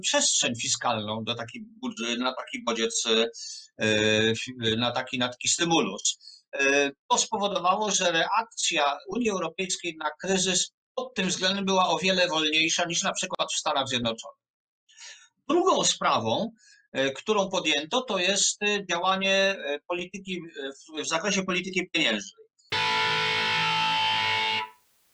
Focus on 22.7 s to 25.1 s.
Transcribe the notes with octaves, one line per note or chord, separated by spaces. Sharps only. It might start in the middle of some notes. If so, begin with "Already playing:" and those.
A4 B4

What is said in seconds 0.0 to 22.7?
przestrzeń fiskalną do taki, na taki bodziec, e, e, na taki, na taki stymulus. To spowodowało, że reakcja Unii Europejskiej na kryzys pod tym względem była o wiele wolniejsza niż na przykład w Stanach Zjednoczonych. Drugą sprawą E, którą podjęto, to jest e, działanie e, polityki w zakresie polityki pieniężnej.